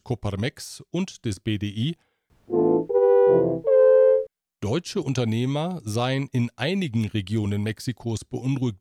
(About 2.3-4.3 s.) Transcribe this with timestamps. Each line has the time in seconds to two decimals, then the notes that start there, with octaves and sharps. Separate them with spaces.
2.51 A2 E3 B3 D4 F4 A4
2.89 G4 B4
3.27 F2 C3 E3
3.65 A4 C5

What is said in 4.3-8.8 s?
deutsche Unternehmer seien in einigen Regionen Mexikos beunruhigt